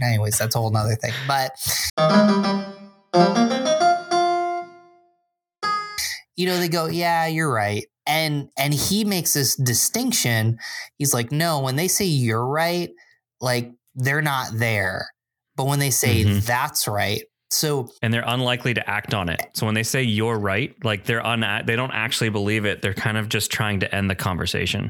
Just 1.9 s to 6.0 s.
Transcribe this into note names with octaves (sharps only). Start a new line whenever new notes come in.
D#3
G3
G#3
G3
G3
F3
G3
A#3
C4
D#4
F4
F4
G#4